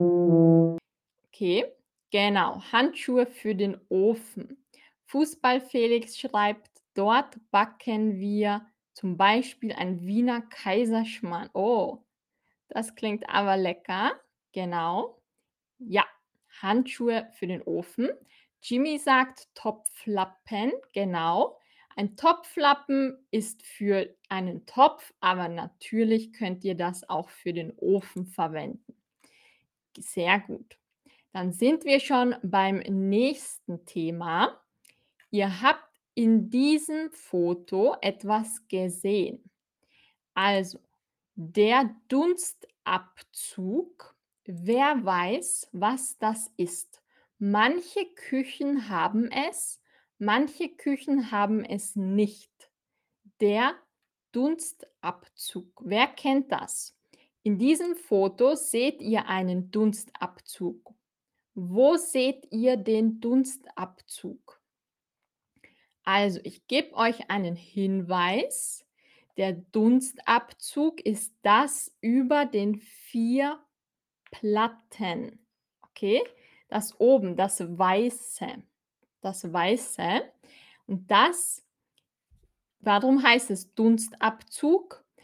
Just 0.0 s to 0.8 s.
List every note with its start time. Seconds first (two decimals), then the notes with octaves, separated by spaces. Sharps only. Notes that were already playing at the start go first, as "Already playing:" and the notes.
Already playing: F3
0.27 E3